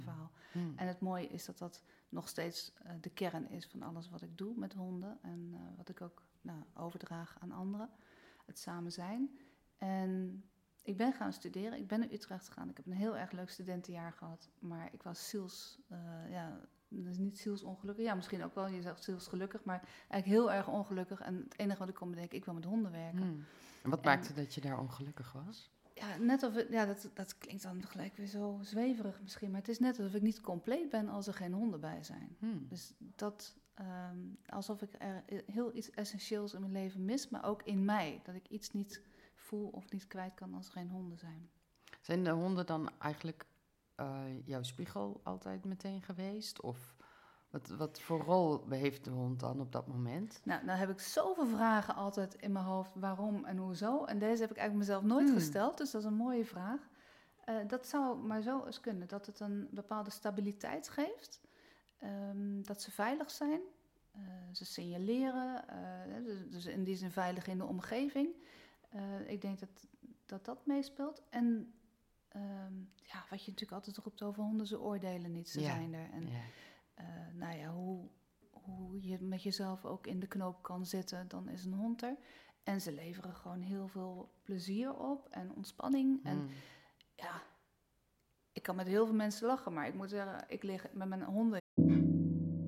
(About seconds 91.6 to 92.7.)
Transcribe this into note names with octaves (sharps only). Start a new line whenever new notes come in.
F#2 E3 B3 D#4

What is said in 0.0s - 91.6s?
verhaal. Hmm. En het mooie is dat dat nog steeds eh, de kern is van alles wat ik doe met honden. En eh, wat ik ook nou, overdraag aan anderen. Het samen zijn. En ik ben gaan studeren. Ik ben naar Utrecht gegaan. Ik heb een heel erg leuk studentenjaar gehad. Maar ik was ziels... eh, ja, dus niet zielsongelukkig. Ja, misschien ook wel. Je zegt zielsgelukkig. Maar eigenlijk heel erg ongelukkig. En het enige wat ik kon bedenken, ik wil met honden werken. Hmm. En wat En- maakte dat je daar ongelukkig was? Ja, net of het, ja dat, dat klinkt dan gelijk weer zo zweverig misschien. Maar het is net alsof ik niet compleet ben als er geen honden bij zijn. Hmm. Dus dat, ehm, alsof ik er heel iets essentieels in mijn leven mis, maar ook in mij. Dat ik iets niet voel of niet kwijt kan als er geen honden zijn. Zijn de honden dan eigenlijk eh, jouw spiegel altijd meteen geweest? Of wat, wat voor rol heeft de hond dan op dat moment? Nou, nou heb ik zoveel vragen altijd in mijn hoofd, waarom en hoezo. En deze heb ik eigenlijk mezelf nooit Hmm. gesteld, dus dat is een mooie vraag. Eh, dat zou maar zo eens kunnen, dat het een bepaalde stabiliteit geeft. Ehm, dat ze veilig zijn, eh, ze signaleren, dus, dus in die zin veilig in de omgeving. Ik denk dat dat, dat meespeelt. En ehm, ja, wat je natuurlijk altijd roept over honden, ze oordelen niet, ze Ja. zijn er. En Ja. eh, nou ja, hoe, hoe je met jezelf ook in de knoop kan zitten, dan is een hond er. En ze leveren gewoon heel veel plezier op en ontspanning. En Hmm. ja, kan met heel veel mensen lachen, maar ik moet zeggen, ik lig met mijn honden